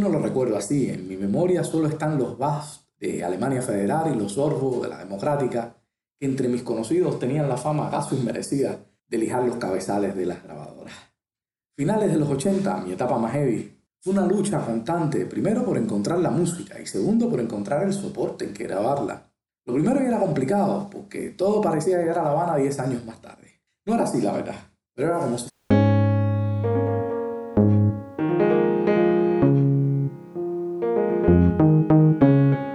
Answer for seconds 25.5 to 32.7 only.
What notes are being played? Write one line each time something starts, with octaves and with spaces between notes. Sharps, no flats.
G#2 C#4
A#3
C#4
A#3
A#3
G#2 C#4
D#3
F3
G#3
A#3
G#3
F3
C#3
F3
A#3
G#3
F3
F2 G#3
D#3
D#3
C#3 C#4
C#4